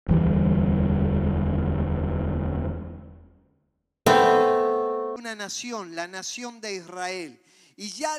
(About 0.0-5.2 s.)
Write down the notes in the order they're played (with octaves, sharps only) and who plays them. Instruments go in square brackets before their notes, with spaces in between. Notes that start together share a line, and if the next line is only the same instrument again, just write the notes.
[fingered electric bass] E1 D2 E3 G3
[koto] A3 B3 C4